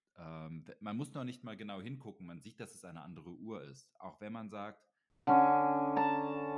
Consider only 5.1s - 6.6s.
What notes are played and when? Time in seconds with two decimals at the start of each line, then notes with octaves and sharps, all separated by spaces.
5.27 D3 C#4
5.96 A5 A#5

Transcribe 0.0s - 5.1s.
Ähm, man muss noch nicht mal genau hingucken, man sieht, dass es eine andere Uhr ist. Auch wenn man sagt,